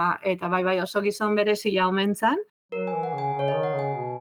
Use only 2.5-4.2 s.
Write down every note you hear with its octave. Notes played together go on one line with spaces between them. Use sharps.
F#3 A#4
G#5
E3
F#5
C#3 G#5
C#3
C#5
D#5
D#3
F#5
C#3 G#5
B2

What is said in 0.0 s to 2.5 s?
eta bai, bai, oso gizon berezia omen